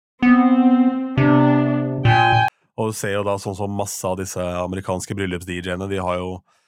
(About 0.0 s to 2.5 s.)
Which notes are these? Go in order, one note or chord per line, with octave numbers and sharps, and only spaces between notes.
B3 C4
C3 B3 D4
A#2 G5 G#5